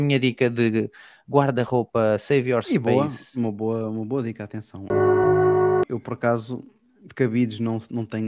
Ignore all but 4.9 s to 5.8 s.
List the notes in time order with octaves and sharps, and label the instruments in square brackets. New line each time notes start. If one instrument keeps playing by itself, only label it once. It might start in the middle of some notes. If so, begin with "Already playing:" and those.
Already playing: [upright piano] G#1 G#2 G#3 D4 [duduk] F#4
[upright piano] G#1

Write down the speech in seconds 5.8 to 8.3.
Eu, por acaso, de cabides não, não tenho